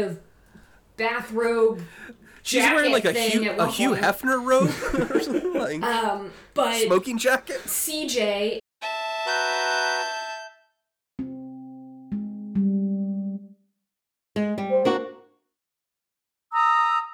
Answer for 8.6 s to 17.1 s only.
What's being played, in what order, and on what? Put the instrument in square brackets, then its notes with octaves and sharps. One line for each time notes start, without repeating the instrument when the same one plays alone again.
[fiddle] E5 A5
[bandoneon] F#4 B4 A#5 [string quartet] G6
[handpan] C4
G#3
G3
[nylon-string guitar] G#3
G3
[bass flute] C5
[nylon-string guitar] A#3 D4 F#4
[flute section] A#5 D#6 E6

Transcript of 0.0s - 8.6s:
of bathrobe. She's wearing like a Hugh a Hugh. Hefner robe or something like um, but smoking jacket. CJ